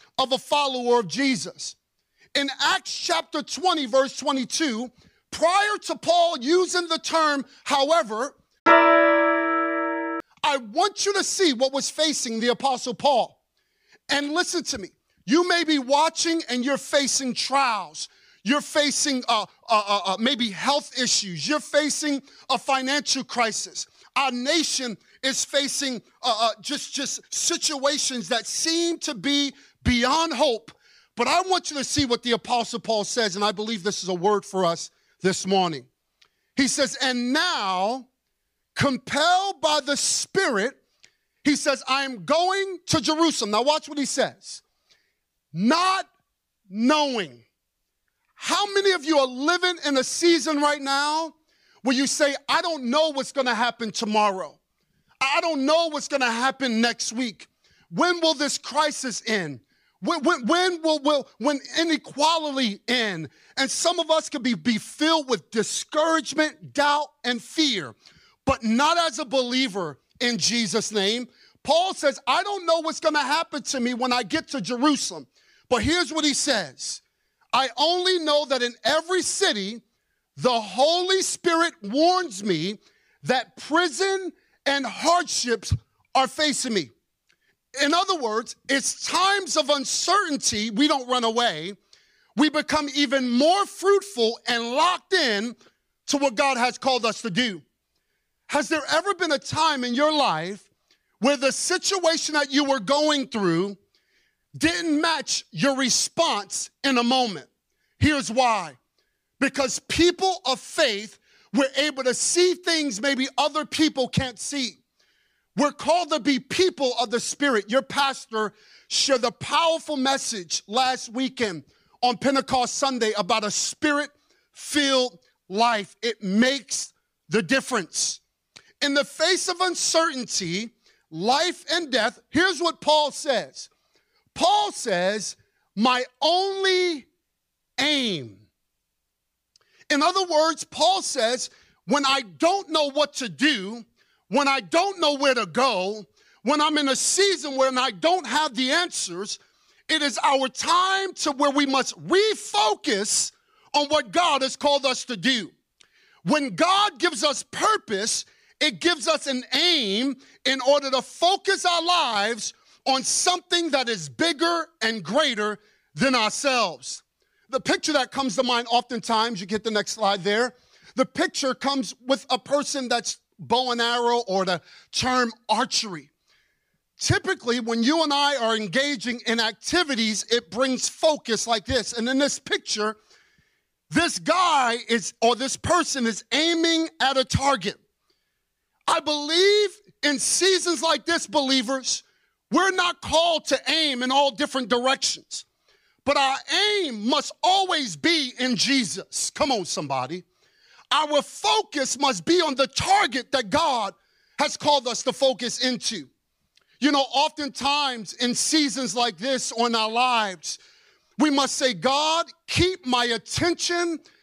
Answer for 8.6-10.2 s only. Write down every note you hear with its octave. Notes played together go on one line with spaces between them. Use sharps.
E4 A#4 D5 E5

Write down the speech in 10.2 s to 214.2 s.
I want you to see what was facing the apostle Paul. And listen to me. You may be watching and you're facing trials. You're facing uh, uh, uh, uh, maybe health issues. You're facing a financial crisis. Our nation is facing uh, uh, just, just situations that seem to be beyond hope. But I want you to see what the Apostle Paul says, and I believe this is a word for us this morning. He says, And now, compelled by the Spirit, he says, I am going to Jerusalem. Now, watch what he says. Not knowing. How many of you are living in a season right now where you say, I don't know what's going to happen tomorrow? I don't know what's going to happen next week. When will this crisis end? When, when, when, will, will when inequality end? And some of us could be, be filled with discouragement, doubt, and fear, but not as a believer in Jesus' name. Paul says, I don't know what's going to happen to me when I get to Jerusalem. But here's what he says. I only know that in every city, the Holy Spirit warns me that prison and hardships are facing me. In other words, it's times of uncertainty, we don't run away. We become even more fruitful and locked in to what God has called us to do. Has there ever been a time in your life where the situation that you were going through didn't match your response in a moment? Here's why. Because people of faith were able to see things maybe other people can't see. We're called to be people of the Spirit. Your pastor shared a powerful message last weekend on Pentecost Sunday about a spirit filled life. It makes the difference. In the face of uncertainty, life and death, here's what Paul says Paul says, My only aim. In other words, Paul says, when I don't know what to do, when I don't know where to go, when I'm in a season when I don't have the answers, it is our time to where we must refocus on what God has called us to do. When God gives us purpose, it gives us an aim in order to focus our lives on something that is bigger and greater than ourselves. The picture that comes to mind oftentimes, you get the next slide there. The picture comes with a person that's bow and arrow or the term archery. Typically, when you and I are engaging in activities, it brings focus like this. And in this picture, this guy is, or this person is aiming at a target. I believe in seasons like this, believers, we're not called to aim in all different directions, but our aim must always be in Jesus. Come on, somebody. Our focus must be on the target that God has called us to focus into. You know, oftentimes in seasons like this on our lives, we must say, God, keep my attention